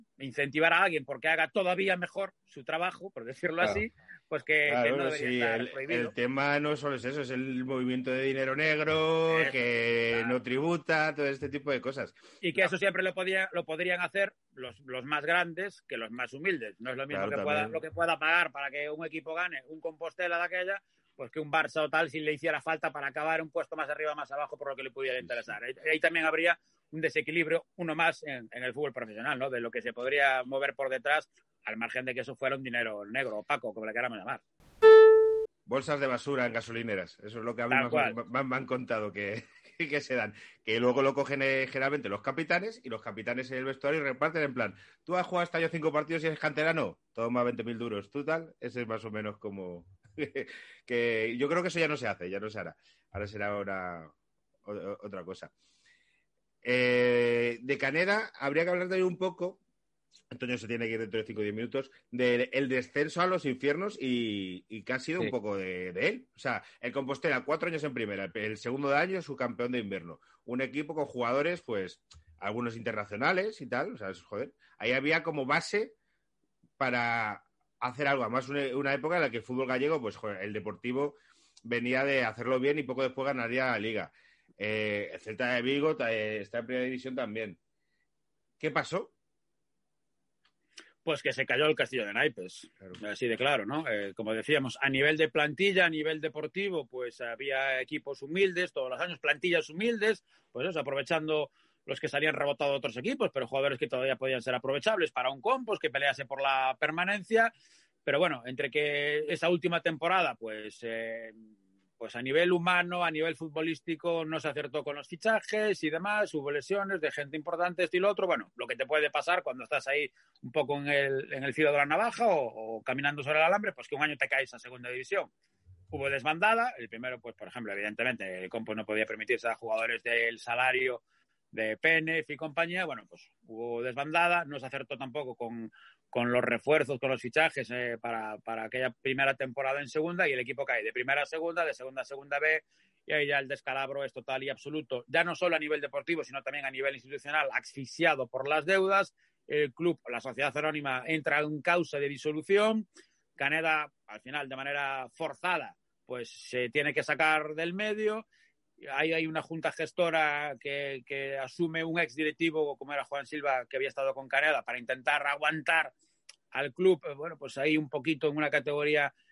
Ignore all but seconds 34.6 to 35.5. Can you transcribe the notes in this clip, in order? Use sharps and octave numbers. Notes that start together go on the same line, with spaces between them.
A4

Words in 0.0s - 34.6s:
incentivar a alguien porque haga todavía mejor su trabajo, por decirlo así, pues que, no debería estar el, el, tema no solo es eso, es el movimiento de dinero negro, que no tributa, todo este tipo de cosas. Y que eso siempre lo, podía, lo podrían hacer los, los más grandes que los más humildes. No es lo mismo que pueda, lo que pueda pagar para que un equipo gane un Compostela de aquella pues que un Barça o tal si le hiciera falta para acabar un puesto más arriba más abajo por lo que le pudiera interesar. Ahí, también habría un desequilibrio, uno más en, el fútbol profesional, ¿no? De lo que se podría mover por detrás, al margen de que eso fuera un dinero negro, opaco, como le queramos llamar.